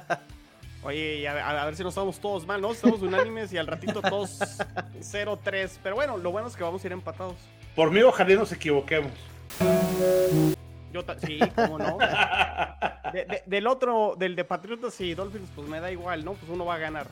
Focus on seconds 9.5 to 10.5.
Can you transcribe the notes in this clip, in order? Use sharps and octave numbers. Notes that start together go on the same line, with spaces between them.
D#2 F3 F#3 E5
C#5
D#3